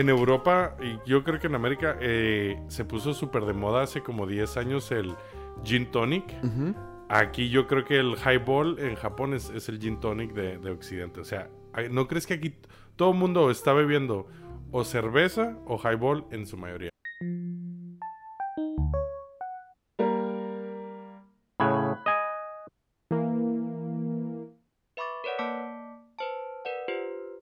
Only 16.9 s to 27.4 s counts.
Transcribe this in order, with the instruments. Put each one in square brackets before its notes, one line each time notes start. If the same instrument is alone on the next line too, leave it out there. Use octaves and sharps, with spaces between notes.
[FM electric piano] A#6
F3
A5
G5
D#4
D2
C#5
F#5
[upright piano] G3 A#3 A#4
[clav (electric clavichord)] A2 C#3 [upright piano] B5 F#6 G#6
[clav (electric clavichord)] D#5 G#5
[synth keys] E3 A#3
[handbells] B4 E5 B5 C#6 D6 A6
A#4 B4 C#5 D5 F#5
A#3 D5 A5 D6 B6 C#7
B4 C5 A5
A#4 B4 D5 F#5
F4 G4 B4 C5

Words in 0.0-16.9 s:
En Europa, y yo creo que en América, eh, se puso súper de moda hace como 10 años el gin tonic. Aquí yo creo que el highball en Japón es, es el gin tonic de, de Occidente. O sea, ay, ¿no crees que aquí todo el mundo está bebiendo o cerveza o highball en su mayoría?